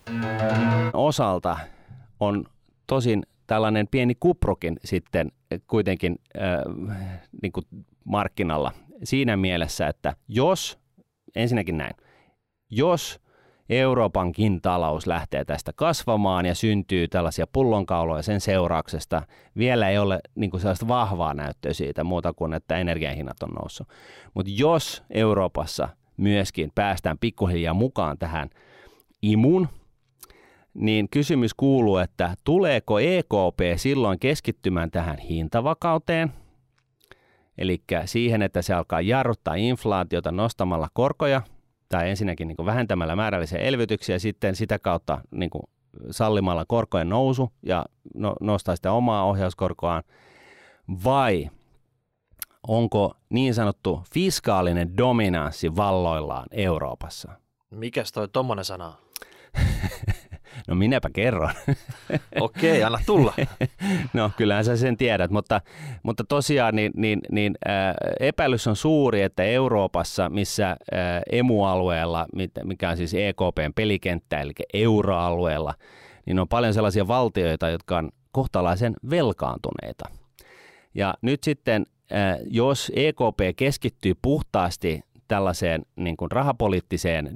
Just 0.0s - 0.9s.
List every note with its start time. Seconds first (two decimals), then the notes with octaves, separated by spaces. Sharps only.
0.07 A#2
0.22 A2
0.39 A2
0.49 B2
0.55 A#2
0.71 E3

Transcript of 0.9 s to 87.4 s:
osalta on tosin tällainen pieni kuprokin sitten kuitenkin äh, niin kuin markkinalla siinä mielessä, että jos, ensinnäkin näin, jos Euroopankin talous lähtee tästä kasvamaan ja syntyy tällaisia pullonkauloja sen seurauksesta, vielä ei ole niin kuin sellaista vahvaa näyttöä siitä muuta kuin, että energiahinnat on noussut. Mutta jos Euroopassa myöskin päästään pikkuhiljaa mukaan tähän imun, niin kysymys kuuluu, että tuleeko EKP silloin keskittymään tähän hintavakauteen, eli siihen, että se alkaa jarruttaa inflaatiota nostamalla korkoja, tai ensinnäkin niin vähentämällä määrällisiä elvytyksiä, ja sitten sitä kautta niin sallimalla korkojen nousu ja no, nostaa sitä omaa ohjauskorkoaan, vai onko niin sanottu fiskaalinen dominanssi valloillaan Euroopassa? Mikäs toi tommonen sana No minäpä kerron. Okei, anna tulla. no kyllähän sä sen tiedät, mutta, mutta tosiaan niin, niin, niin äh, epäilys on suuri, että Euroopassa, missä äh, emualueella, mikä on siis EKPn pelikenttä, eli euroalueella, niin on paljon sellaisia valtioita, jotka on kohtalaisen velkaantuneita. Ja nyt sitten, äh, jos EKP keskittyy puhtaasti tällaiseen niin kuin rahapoliittiseen